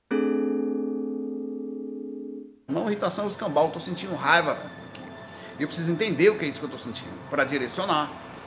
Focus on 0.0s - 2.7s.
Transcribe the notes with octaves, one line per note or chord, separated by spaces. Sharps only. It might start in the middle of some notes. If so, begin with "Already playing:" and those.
A3 C4 D4 G#4 A4